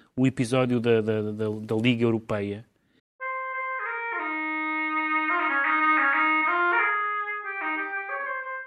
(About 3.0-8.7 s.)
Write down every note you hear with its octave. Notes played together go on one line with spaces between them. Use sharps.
C5
C5
G#4
A#4
F4
D#4
F4
D#4
C#4
D#4
D#4
C#4
D#4
D#4
F4
A#4
G#4
G4
D#4
G4
G4
C#5
C#5
C5
C5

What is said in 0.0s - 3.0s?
o episódio da, da, da, da Liga Europeia